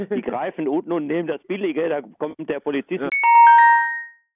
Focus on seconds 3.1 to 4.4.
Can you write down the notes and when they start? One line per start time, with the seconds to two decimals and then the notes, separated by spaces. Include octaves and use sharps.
3.12 C#7
3.24 A#5
3.35 A#5
3.47 G6
3.58 A#6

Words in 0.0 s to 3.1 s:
Die greifen unten und nehmen das Billige, da kommt der Polizist Ja.